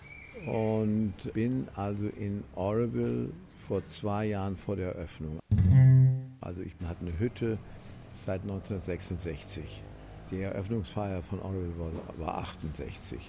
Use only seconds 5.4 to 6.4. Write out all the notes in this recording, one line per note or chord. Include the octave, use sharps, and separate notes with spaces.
G#2
F2
F#2
C3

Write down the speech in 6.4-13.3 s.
Also ich hatte eine Hütte seit 1966. Die Eröffnungsfeier von Orwell war, war 68.